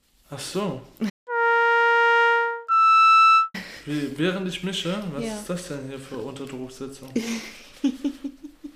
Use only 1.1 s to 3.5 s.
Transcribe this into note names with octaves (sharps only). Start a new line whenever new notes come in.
A#4
E6